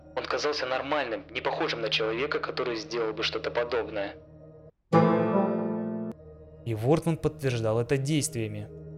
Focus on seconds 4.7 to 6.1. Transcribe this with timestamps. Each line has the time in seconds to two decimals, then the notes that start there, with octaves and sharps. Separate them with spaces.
4.92 A#2 E3 F3 A3
5.32 G3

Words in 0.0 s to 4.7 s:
Он казался нормальным, не похожим на человека, который сделал бы что-то подобное.